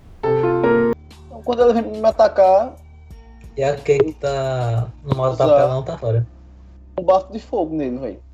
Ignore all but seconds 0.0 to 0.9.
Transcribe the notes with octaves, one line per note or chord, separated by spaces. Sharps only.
C3 A4
F4
A#3 A#4